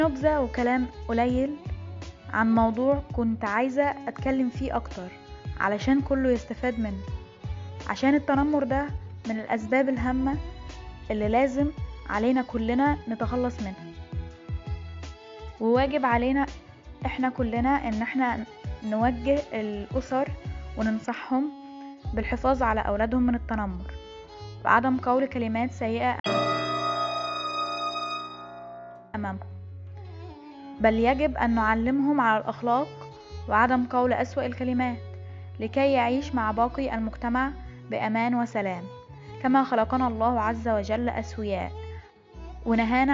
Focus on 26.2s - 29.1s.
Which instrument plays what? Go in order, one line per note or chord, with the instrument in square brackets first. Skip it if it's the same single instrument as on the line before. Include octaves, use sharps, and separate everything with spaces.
[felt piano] B1 G4 D5 [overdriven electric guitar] E5 [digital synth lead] D#6